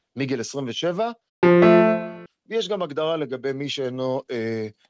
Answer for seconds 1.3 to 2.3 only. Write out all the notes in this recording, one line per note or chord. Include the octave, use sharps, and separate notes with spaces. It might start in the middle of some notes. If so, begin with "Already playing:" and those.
F3
A3